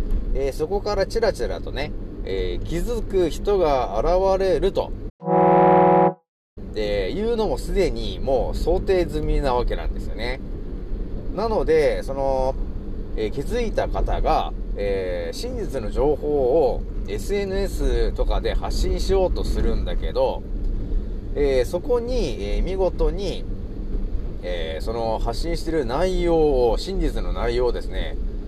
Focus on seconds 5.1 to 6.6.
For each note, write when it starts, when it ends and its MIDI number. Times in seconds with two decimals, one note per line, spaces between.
5.23 6.07 52
5.23 6.07 54